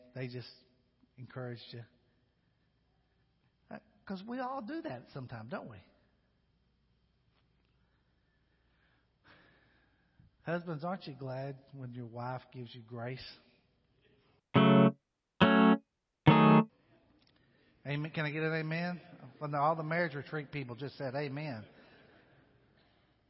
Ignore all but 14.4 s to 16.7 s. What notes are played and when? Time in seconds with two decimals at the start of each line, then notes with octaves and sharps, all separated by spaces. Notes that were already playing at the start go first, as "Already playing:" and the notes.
14.56 C#3 F#3 A3
15.42 F#3 A3 C#4
16.27 D#3 F#3 A3 D#4 G#4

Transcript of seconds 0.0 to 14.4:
They just encouraged you? Because uh, we all do that sometimes, don't we? Husbands, aren't you glad when your wife gives you grace?